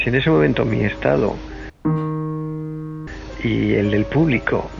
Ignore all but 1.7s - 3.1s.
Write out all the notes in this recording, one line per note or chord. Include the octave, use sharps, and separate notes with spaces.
D#3